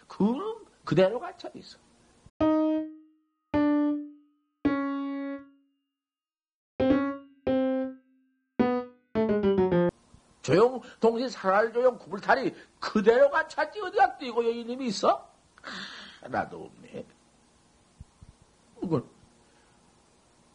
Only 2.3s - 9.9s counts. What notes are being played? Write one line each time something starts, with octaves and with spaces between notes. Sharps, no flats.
D#4
D4
C#4
C4
C#4
C4
B3
A3
G#3
G3
F#3
F3